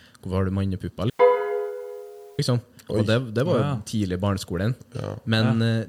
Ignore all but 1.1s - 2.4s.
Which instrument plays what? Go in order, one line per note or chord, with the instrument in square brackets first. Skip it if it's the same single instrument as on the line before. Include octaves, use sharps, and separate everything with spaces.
[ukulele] G#4 B4 F5 B5